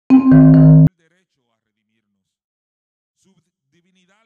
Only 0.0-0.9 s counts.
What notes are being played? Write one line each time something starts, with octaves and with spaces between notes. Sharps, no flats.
C4
D#3
D#3